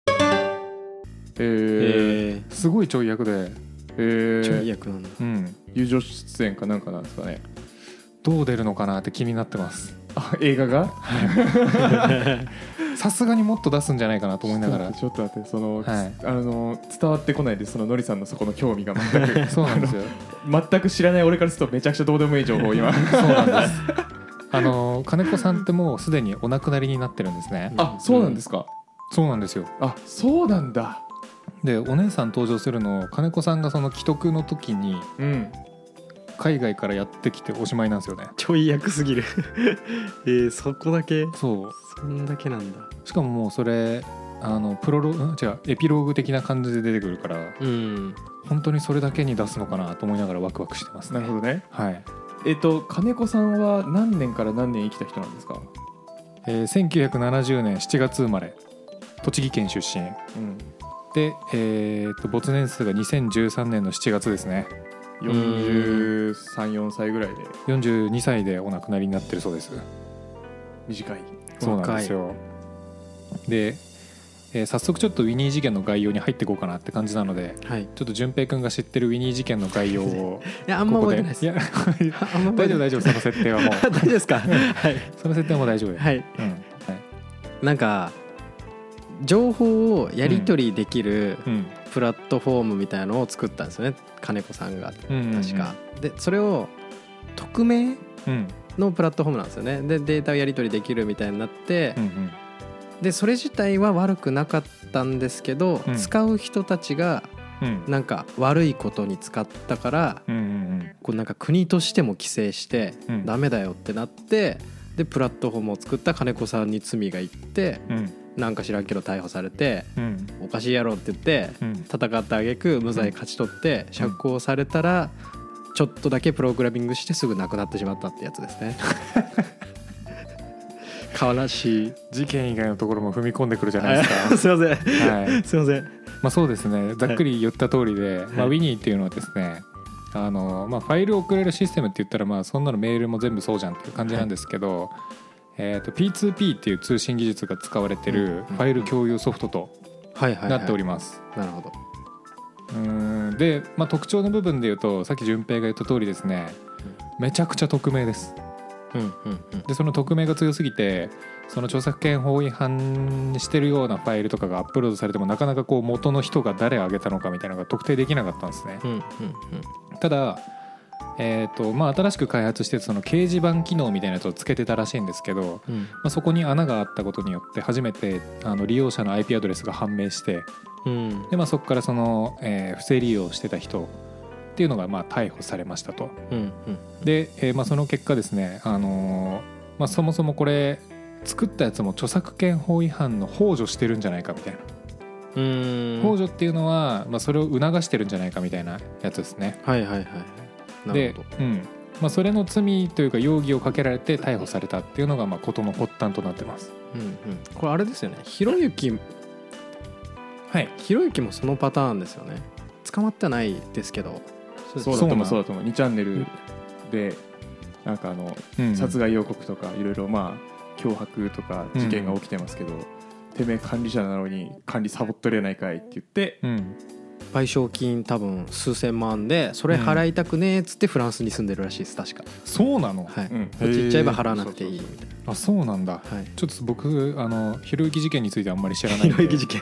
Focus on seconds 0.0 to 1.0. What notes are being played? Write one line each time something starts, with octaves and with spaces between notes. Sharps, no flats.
C#5
D4
G4